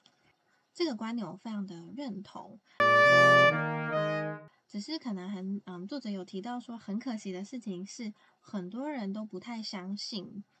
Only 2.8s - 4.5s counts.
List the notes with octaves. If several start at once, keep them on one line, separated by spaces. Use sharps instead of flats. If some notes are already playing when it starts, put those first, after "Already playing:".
Already playing: A#2 G#3 D5
C3 F3 G#3
D#3 A#3
D#3 G#3 D#5